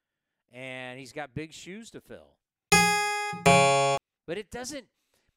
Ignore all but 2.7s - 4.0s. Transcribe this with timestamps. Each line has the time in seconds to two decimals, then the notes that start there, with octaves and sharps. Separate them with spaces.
2.72 G#4
3.46 C#3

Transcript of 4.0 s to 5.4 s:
But it doesn't.